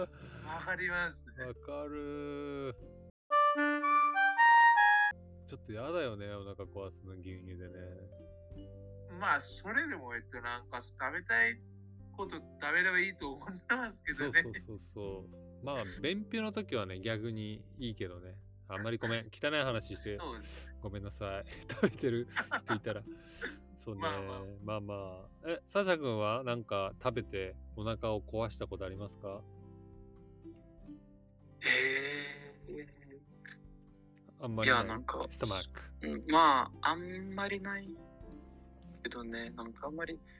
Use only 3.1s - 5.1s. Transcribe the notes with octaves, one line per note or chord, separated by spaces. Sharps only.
D5
D4
D6
G5
A#5
G#5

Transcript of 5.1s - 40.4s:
ちょっとやだよねお腹壊すの牛乳でねまあ、それでも、えっと、なんか食べたいこと食べればいいと思ってますけどね。そうそうそうそうまあ便秘の時はね逆にいいけどねあんまりごめん汚い話してそうです。ごめんなさい。食べてる人いたら。そうね。まあまあまあまあ。え、サシャ君はなんか食べてお腹を壊したことありますか？へえ。あんまりいや、なんか、ストマック。うんまあ、あんまりないけどね、なんかあんまり